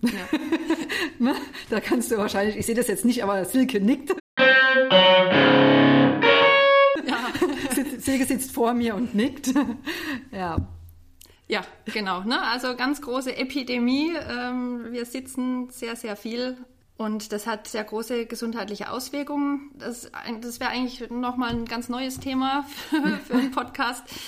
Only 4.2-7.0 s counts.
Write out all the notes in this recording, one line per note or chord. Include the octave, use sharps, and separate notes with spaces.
C4
F#3
G#2 C#3
A#4 C#5
C#5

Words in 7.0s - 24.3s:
Ja. Silke sitzt vor mir und nickt. ja. Ja, genau. Ne? Also ganz große Epidemie. Ähm, wir sitzen sehr, sehr viel und das hat sehr große gesundheitliche Auswirkungen. Das, das wäre eigentlich nochmal ein ganz neues Thema für, für einen Podcast,